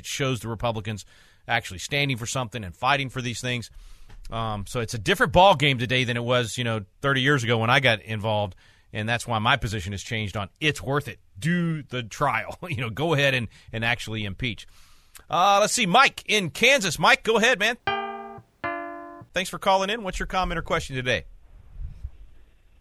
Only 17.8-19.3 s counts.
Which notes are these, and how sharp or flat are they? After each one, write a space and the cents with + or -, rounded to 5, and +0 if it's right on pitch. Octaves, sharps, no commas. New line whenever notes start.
A#3 -45 G4 +35 G5 -5
D4 +0 F4 -35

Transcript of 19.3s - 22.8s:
Thanks for calling in. What's your comment or question today?